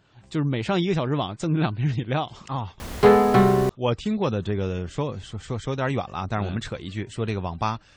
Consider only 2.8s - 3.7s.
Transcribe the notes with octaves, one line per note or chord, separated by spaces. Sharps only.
G#3 B3 G#4 A4
C3 G3 F#4